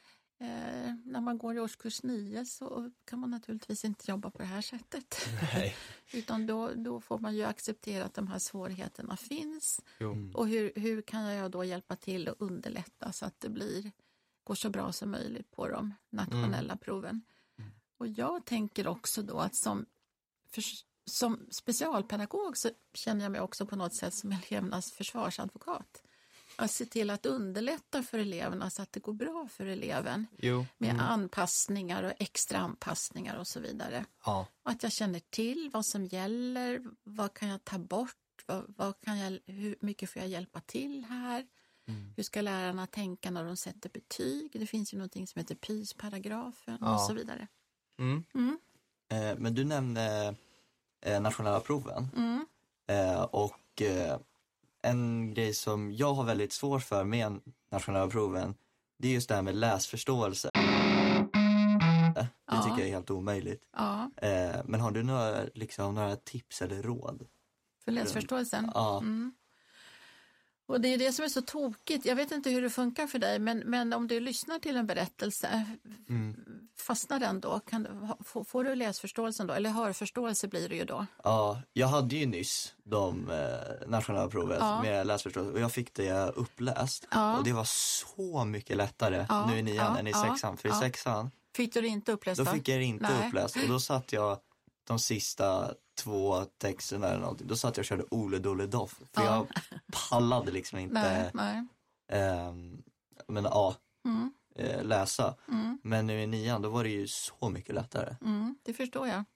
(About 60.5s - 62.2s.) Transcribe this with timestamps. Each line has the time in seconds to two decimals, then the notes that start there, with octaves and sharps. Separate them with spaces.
60.56 F#3 G#3 C#4 D#4 F4 G4
61.35 G#3
61.81 E3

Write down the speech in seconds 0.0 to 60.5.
Eh, när man går i årskurs 9 så kan man naturligtvis inte jobba på det här sättet. Utan då, då får man ju acceptera att de här svårigheterna finns. Jo. Och hur, hur kan jag då hjälpa till och underlätta så att det blir, går så bra som möjligt på de nationella proven. Och jag tänker också då att som, för, som specialpedagog så känner jag mig också på något sätt som elevernas försvarsadvokat. Att se till att underlätta för eleverna så att det går bra för eleven Jo. med anpassningar och extra anpassningar och så vidare. Ja. Och att jag känner till vad som gäller, vad kan jag ta bort, vad, vad kan jag, hur mycket får jag hjälpa till här? Hur ska lärarna tänka när de sätter betyg? Det finns ju någonting som heter PIS-paragrafen Ja. och så vidare. Mm. Eh, men du nämnde eh, nationella proven. Mm. Eh, och eh, en grej som jag har väldigt svårt för med nationella proven, det är just det här med läsförståelse.